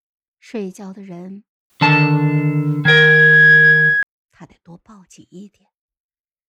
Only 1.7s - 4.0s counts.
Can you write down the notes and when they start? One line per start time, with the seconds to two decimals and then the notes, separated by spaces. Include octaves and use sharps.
1.81 D3 D#3 A5
2.85 D#3 A#4 G#6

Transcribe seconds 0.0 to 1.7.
睡觉的人，